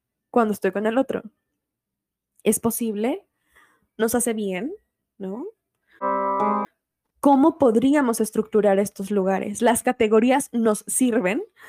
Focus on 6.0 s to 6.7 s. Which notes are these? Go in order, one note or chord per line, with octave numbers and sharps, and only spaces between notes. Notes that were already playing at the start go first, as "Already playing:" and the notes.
Already playing: G3 C4
G#3